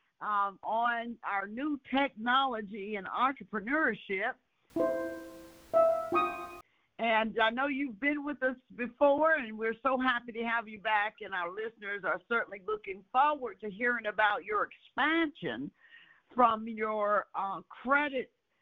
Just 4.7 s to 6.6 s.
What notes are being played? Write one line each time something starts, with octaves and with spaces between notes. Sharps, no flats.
E4 C5
E5 F5
F4 G5 C#6 D#6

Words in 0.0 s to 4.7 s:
um, on our new technology and entrepreneurship.